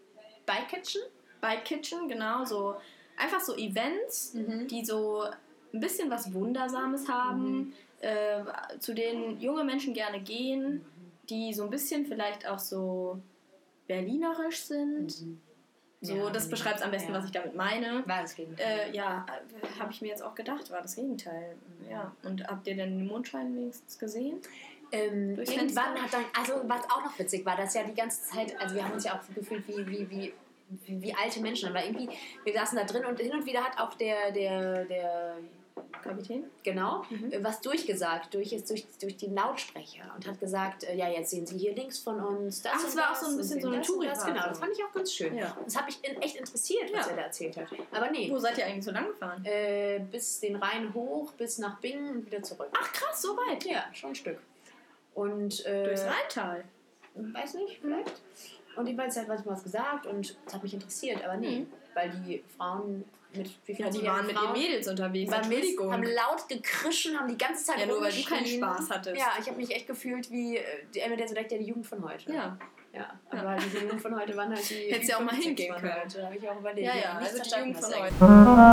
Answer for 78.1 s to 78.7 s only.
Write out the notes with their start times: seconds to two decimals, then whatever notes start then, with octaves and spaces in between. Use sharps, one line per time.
78.21 F#3
78.27 G#3
78.45 B3
78.56 A#3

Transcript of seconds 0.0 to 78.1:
Bike Kitchen? Bike Kitchen, genau so. einfach so Events, Mhm. die so ein bisschen was Wundersames haben, Mhm. äh, zu denen junge Menschen gerne gehen, die so ein bisschen vielleicht auch so berlinerisch sind. So, Mhm. Ja, das beschreibt am besten, ja. was ich damit meine. War das Gegenteil. Äh, ja, habe ich mir jetzt auch gedacht, war das Gegenteil. Ja. Und habt ihr denn den Mondschein wenigstens gesehen? Ähm, irgendwann hat dann, also was auch noch witzig war, dass ja die ganze Zeit, also wir haben uns ja auch gefühlt wie, wie, wie, wie, wie alte Menschen, aber irgendwie, wir saßen da drin und hin und wieder hat auch der, der, der Kapitän? genau, Mhm. äh, was durchgesagt, durch, jetzt durch, durch den Lautsprecher und hat gesagt, äh, ja, jetzt sehen Sie hier links von uns das Ach, und war auch das so ein bisschen so eine das und das. Genau, das fand ich auch ganz schön. Ja. Das hat mich in, echt interessiert, was Ja. er da erzählt hat. Aber nee, Wo seid ihr eigentlich so lang gefahren? äh, bis den Rhein hoch, bis nach Bingen und wieder zurück. Ach krass, so weit. Ja, schon ein Stück. Und, äh, Durchs Rheintal. weiß nicht, vielleicht. Und jedenfalls hat manchmal was gesagt und es hat mich interessiert, aber nee, Mhm. weil die Frauen mit wie Ja, die 40 waren mit ihren Frauen Mädels unterwegs. waren Entschuldigung. haben laut gekrischen, haben die ganze Zeit Ja, nur weil du keinen. Spaß hattest. Ja, ich habe mich echt gefühlt wie äh, Emma, der so denkt, ja, die Jugend von heute. Ja. Ja, aber diese Jugend von heute waren halt die. Hättest ja auch mal 50 hingehen können. Heute. Da habe ich auch überlegt. Ja, ja, also die Jugend von heute.